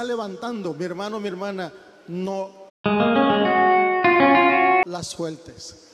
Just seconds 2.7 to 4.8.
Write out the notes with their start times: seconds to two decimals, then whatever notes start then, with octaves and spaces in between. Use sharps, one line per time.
2.86 G#3
3.00 A#3
3.16 C#4
3.30 G#3
3.45 F#4
4.04 F4
4.20 C#4
4.35 F4
4.50 F#4